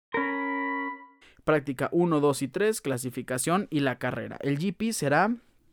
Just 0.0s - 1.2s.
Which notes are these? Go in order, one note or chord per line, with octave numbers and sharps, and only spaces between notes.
C#4 A#4 B5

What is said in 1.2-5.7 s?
Práctica 1, 2 y 3, clasificación y la carrera. El GP será